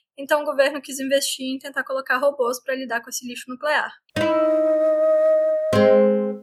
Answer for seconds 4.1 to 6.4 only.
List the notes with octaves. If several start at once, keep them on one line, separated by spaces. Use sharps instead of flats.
D#4 E4 D#5
G#3 C4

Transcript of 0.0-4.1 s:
Então o governo quis investir em tentar colocar robôs para lidar com esse lixo nuclear.